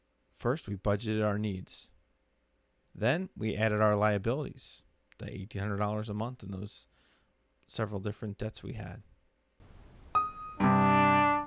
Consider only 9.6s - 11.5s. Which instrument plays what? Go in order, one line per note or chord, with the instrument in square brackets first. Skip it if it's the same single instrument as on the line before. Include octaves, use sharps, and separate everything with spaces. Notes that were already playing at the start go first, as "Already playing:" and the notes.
[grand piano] D#6
[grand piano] G2 C3 [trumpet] D4